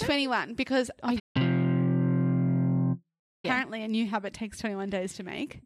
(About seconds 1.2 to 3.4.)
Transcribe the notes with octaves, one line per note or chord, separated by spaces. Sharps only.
C3 F3